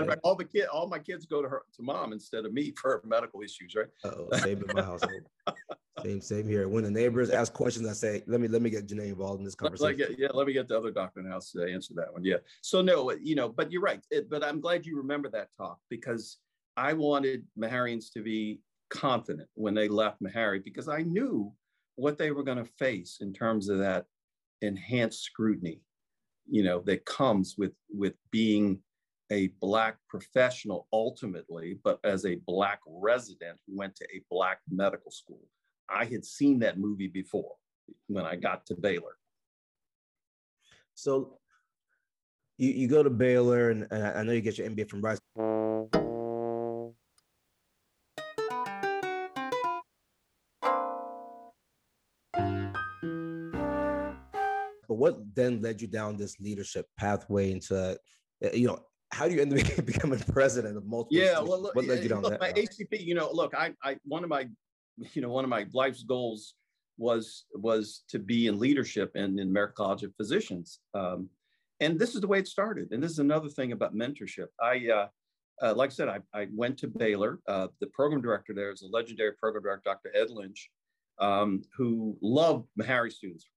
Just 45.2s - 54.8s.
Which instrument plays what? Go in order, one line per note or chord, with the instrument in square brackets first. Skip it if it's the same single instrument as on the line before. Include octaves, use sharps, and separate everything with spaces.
[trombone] A2
[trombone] A#2 [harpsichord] D#3 G#3 E4
[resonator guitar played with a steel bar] D#5
A4
B3
G3
G4
F#4
C4
B4
F4
[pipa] A#3 C4 D4 B4
[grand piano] G2 F4 F5
D#6 G6
E3
[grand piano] C2 [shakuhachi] D4
[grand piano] G#4 [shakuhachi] G5